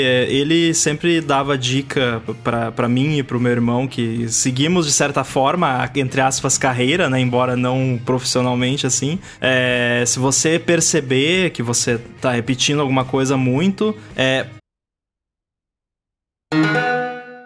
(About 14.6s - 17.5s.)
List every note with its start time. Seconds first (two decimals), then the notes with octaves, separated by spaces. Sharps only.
16.52 D#3
16.63 G#3
16.75 B3